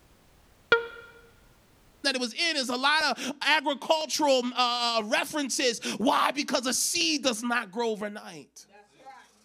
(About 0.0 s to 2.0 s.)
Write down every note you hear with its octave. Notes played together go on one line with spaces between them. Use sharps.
A#4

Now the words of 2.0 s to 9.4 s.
that it was in, is a lot of agricultural uh, references. Why? Because a seed does not grow overnight.